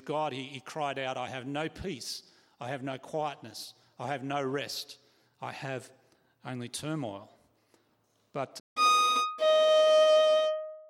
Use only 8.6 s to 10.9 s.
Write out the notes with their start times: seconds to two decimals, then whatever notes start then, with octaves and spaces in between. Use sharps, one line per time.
8.78 D#6
9.40 D#5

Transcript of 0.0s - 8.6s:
God, he, he cried out, I have no peace, I have no quietness, I have no rest, I have only turmoil. But